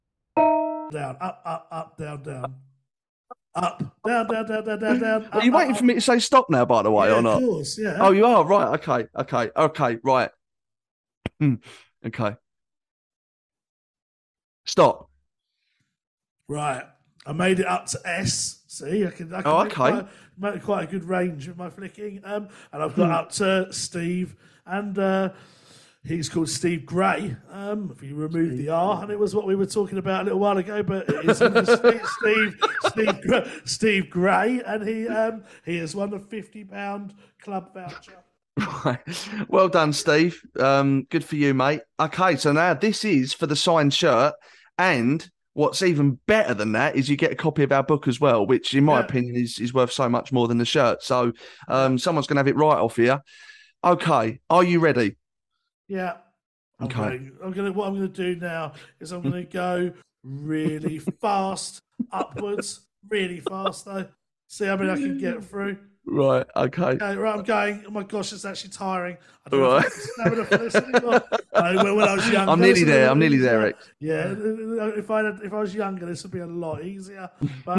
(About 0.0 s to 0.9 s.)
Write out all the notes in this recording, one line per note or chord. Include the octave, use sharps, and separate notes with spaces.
D#4 E5 A#5